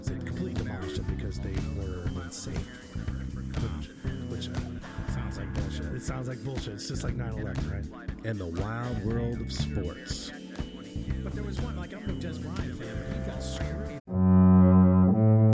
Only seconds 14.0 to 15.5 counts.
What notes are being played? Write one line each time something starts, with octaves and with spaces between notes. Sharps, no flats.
F#2
A2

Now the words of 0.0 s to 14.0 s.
They completely demolished them because they were unsafe. Which, which uh, sounds like bullshit. It sounds like bullshit. It's just like 9/11, right? And the wild world of sports. But there was one, like I'm a Dez Bryant fan, but he got screwed in